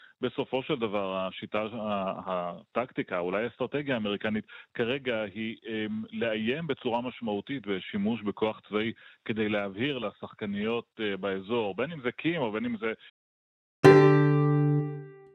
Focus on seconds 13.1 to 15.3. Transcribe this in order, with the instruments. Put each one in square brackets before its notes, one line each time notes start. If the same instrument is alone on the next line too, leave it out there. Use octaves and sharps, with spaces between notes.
[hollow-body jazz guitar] D3 [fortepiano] G4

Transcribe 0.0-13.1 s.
בסופו של דבר השיטה, הטקטיקה, אולי האסטרטגיה האמריקנית כרגע היא אמ, לאיים בצורה משמעותית בשימוש בכוח צבאי כדי להבהיר לשחקניות אה, באזור, בין אם זה קים או בין אם זה